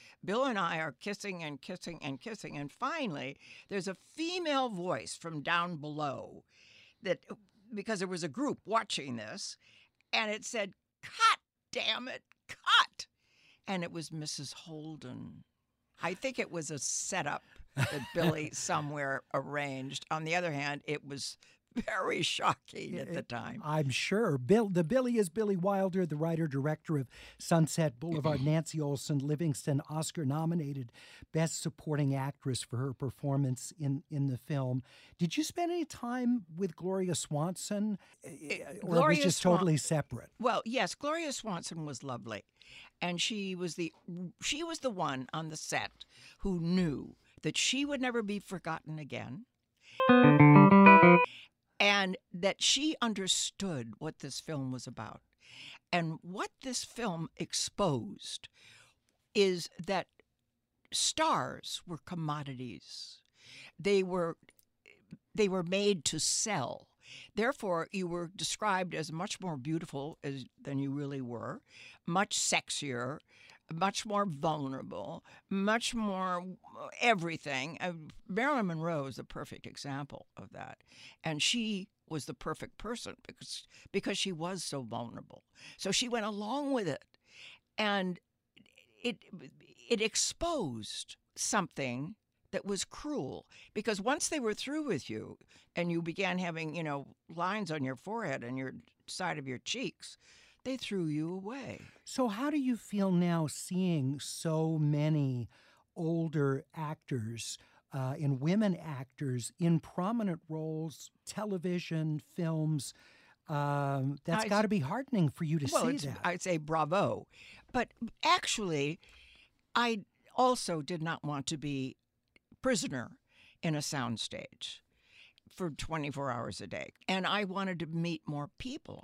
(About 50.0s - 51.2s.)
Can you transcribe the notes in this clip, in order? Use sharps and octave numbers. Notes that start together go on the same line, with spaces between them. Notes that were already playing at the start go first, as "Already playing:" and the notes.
Already playing: C5
B3
D3
D3
G3
G3
E4 B4
F3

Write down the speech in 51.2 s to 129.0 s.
and that she understood what this film was about. And what this film exposed is that stars were commodities. They were they were made to sell. Therefore, you were described as much more beautiful as, than you really were, much sexier, much more vulnerable, much more everything. Uh, Marilyn Monroe is a perfect example of that. And she was the perfect person because because she was so vulnerable. So she went along with it. And it it exposed something that was cruel because once they were through with you and you began having, you know, lines on your forehead and your side of your cheeks, they threw you away. So, how do you feel now seeing so many older actors uh, and women actors in prominent roles, television, films? Um, that's got to be heartening for you to well, see that. I'd say bravo. But actually, I also did not want to be prisoner in a soundstage for 24 hours a day. And I wanted to meet more people.